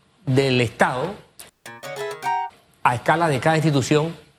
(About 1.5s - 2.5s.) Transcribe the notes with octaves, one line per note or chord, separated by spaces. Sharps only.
A#2
D3 C#5 D#5
G#4 A4 B4 E5
D#3
G4 F#5 A#5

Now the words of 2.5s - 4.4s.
a escala de cada institución,